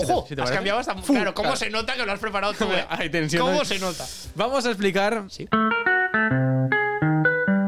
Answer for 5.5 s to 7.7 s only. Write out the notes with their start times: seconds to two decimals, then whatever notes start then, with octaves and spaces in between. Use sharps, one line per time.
5.53 A3
5.71 A#4
5.86 F#4
6.14 A3
6.31 C3
6.72 G#4
7.02 D#3
7.25 B4
7.48 G3